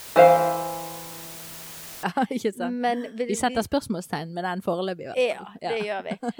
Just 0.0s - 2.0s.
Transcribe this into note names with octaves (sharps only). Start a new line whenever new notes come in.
E3 C5 F5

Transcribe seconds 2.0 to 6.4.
Ja, ikke sant? Men Vi setter spørsmålstegn med den foreløpig. i hvert ja, det gjør vi.